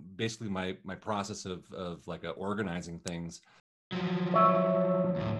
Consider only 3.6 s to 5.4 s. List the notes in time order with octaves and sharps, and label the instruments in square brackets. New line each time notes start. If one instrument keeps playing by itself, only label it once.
[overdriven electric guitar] F3 F#3
[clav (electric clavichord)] C#5 E5
[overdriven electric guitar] D2 A2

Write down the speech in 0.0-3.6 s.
basically my my process of of like uh, organizing things